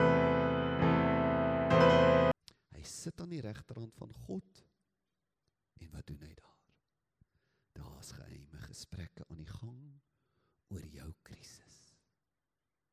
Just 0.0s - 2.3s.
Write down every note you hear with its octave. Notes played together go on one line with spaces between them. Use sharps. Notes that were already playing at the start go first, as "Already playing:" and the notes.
Already playing: E2 C3 E3 A3 B4
E2 C3 E3 A3
E2 C3 E3 A3 C5
B4
C5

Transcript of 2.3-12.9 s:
Hy sit aan die regterhand van God. En wat doen hy daar? Daar's geheime gesprekke aan die gang oor jou krisis.